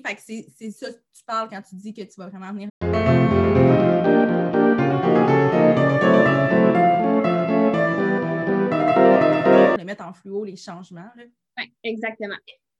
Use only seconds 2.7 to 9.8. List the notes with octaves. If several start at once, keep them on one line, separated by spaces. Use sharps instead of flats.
F2 G#3
A3
C3 F3 A3
F2 G3
G#3
C3 F3 C4
D#4
F3
A#3 D4 G4
F3
A#3 D4 G4
C#3 F4
F#4
F3 A#3 D#4 G4
G#4
C#3 A4
F3 A#3 D#4 D#5
C#3 D5
D5
F#3 A3 C4 E4 C#5
D5
C#3 E5
F#3 A3 C4 E4
F3 F5
A3 C#4
F3 E5
A3 C#4
E3 D5
G3 B3
E3
G3 B3
D#3 E5
F5
E5
G3 C4 F4 A#4
D5
D#5
D#3 E5
E5
G3 C4 F4 A#4 D#5
C#5
D5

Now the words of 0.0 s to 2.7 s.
Fait que c'est ça que tu parles quand tu dis que tu vas vraiment venir